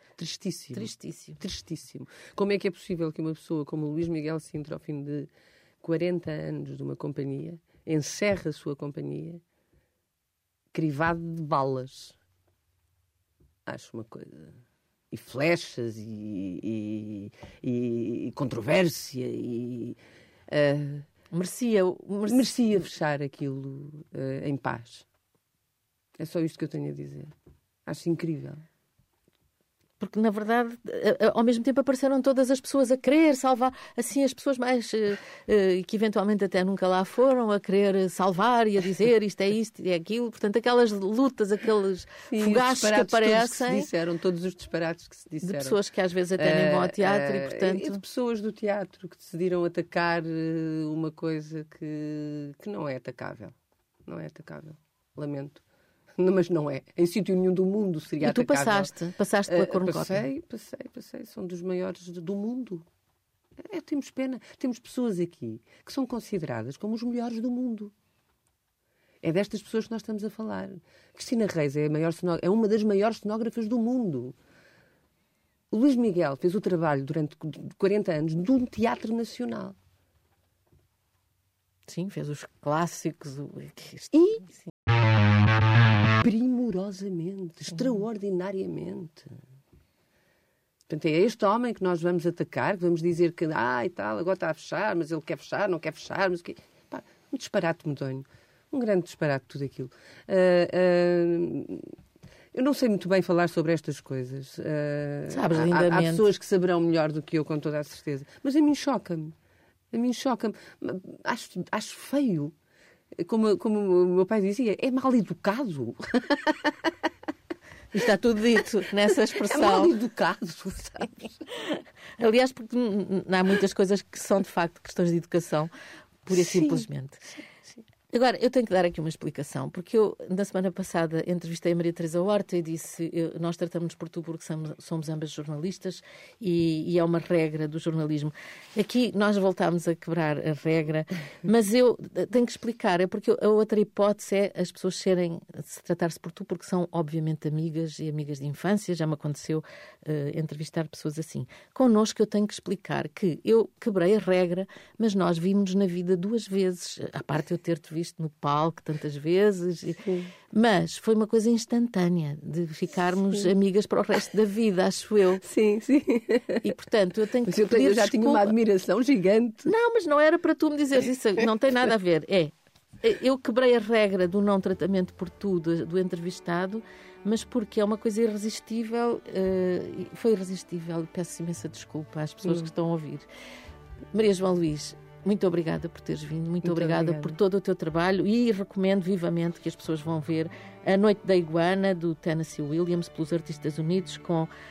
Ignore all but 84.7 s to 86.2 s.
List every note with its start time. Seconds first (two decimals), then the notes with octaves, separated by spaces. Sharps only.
84.88 A#2
85.03 A2
85.18 G#2
85.47 A2
85.61 A2
85.75 A#2
85.85 A2
85.94 G#2
86.05 A2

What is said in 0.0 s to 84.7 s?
Tristíssimo. Tristíssimo. Tristíssimo. Como é que é possível que uma pessoa como o Luís Miguel Sintra, ao fim de 40 anos de uma companhia, encerre a sua companhia crivado de balas? Acho uma coisa e flechas e, e, e, controvérsia e uh, merecia, merecia, merecia fechar aquilo uh, em paz. É só isto que eu tenho a dizer. Acho incrível porque na verdade ao mesmo tempo apareceram todas as pessoas a querer salvar, assim as pessoas mais uh, uh, que eventualmente até nunca lá foram a querer salvar e a dizer isto é isto e é aquilo, portanto aquelas lutas, aqueles Sim, fogachos que aparecem. Que se disseram, todos os disparates que se disseram. De pessoas que às vezes até nem vão ao teatro uh, e portanto... E de pessoas do teatro que decidiram atacar uma coisa que, que não é atacável. Não é atacável. Lamento mas não é. Em sítio nenhum do mundo seria E tu atacável. passaste? Passaste pela uh, cornucópia? Passei, passei, passei. São dos maiores do mundo. É, temos pena. Temos pessoas aqui que são consideradas como os melhores do mundo. É destas pessoas que nós estamos a falar. Cristina Reis é, a maior é uma das maiores cenógrafas do mundo. O Luís Miguel fez o trabalho durante 40 anos de um teatro nacional. Sim, fez os clássicos. E sim.